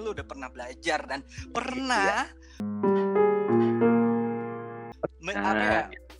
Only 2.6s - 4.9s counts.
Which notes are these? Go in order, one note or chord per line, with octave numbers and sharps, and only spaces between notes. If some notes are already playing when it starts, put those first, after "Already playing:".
Already playing: G#2
G3
G#4
A#2
A#3